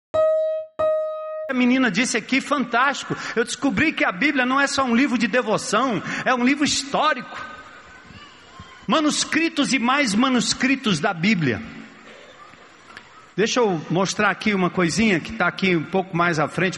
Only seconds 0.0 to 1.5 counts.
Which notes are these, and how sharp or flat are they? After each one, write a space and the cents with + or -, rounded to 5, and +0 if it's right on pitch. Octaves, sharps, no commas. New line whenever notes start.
D#5 +20
D#5 +5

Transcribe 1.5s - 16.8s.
a menina disse aqui, fantástico. Eu descobri que a Bíblia não é só um livro de devoção, é um livro histórico. Manuscritos e mais manuscritos da Bíblia. Deixa eu mostrar aqui uma coisinha que está aqui um pouco mais à frente,